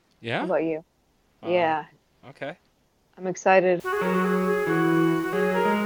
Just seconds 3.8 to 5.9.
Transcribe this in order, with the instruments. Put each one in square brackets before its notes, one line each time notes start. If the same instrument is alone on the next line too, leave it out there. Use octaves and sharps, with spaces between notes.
[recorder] F#4
G#4
[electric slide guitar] F#3 [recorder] A#4
[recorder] F#4
G#4
G#4
[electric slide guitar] E3 [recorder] F#4
[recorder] F#4
[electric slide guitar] F#3 [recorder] G#4
[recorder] A#4
[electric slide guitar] G#3